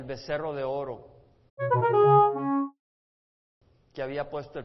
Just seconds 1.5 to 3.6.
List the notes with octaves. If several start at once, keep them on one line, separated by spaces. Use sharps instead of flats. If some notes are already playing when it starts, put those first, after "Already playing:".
B2 C#5
B4
B2
A#4
B2 G#4
C#3
C#3
C#4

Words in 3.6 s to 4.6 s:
que había puesto el